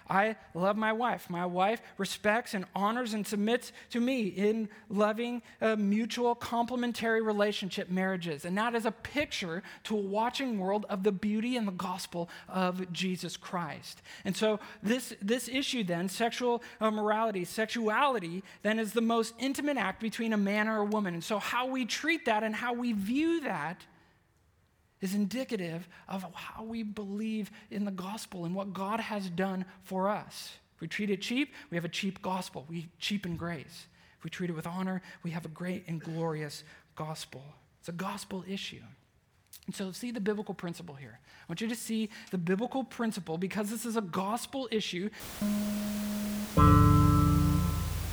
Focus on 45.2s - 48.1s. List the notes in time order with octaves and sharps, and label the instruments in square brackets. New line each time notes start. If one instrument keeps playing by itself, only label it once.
[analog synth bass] G#3
[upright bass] G#1 E2 [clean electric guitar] D3 [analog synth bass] F3